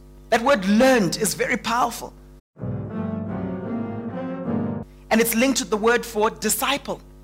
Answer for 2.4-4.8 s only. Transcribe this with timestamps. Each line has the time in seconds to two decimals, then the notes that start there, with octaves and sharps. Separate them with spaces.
2.58 B1 G#2 D3
2.91 G1 G2 A#2 F3 A3
3.26 C2 F#2 C3 F3 F#3
3.62 G#1 A2 A#3 C4
4.09 F3 F#3 C4
4.45 E2 G2 A#2 D3 G#3 A#3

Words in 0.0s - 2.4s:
that word learned is very powerful.